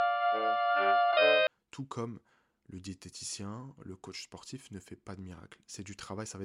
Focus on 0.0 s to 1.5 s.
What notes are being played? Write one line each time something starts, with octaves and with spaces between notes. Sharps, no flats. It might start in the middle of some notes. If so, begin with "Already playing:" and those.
Already playing: D5 F5
A2
G3 D4
F5
D3 C5 D#5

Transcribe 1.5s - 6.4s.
Tout comme le diététicien, le coach sportif ne fait pas de miracle. C'est du travail, ça va